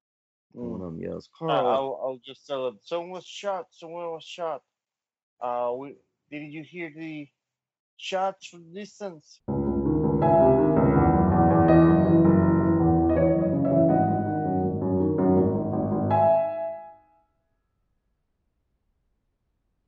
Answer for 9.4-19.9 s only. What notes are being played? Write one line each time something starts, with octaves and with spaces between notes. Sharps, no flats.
C#2
C#2
D#3
C#2
C#2 E5 G#5
C3
D#3
C#2
E2
F#1
E2
E2
E3 D#5
F#1
E3
F#1
E3
E3
E2
E3
D#5
E3 C#5
F#1
D#5
C#3
C#5 E5
E3
G#1 D#5 F#5
G#1
D#3
F#2
G#1
F#2
D#3
F#2
G#1
G#1
G#1
G#1
E5 G#5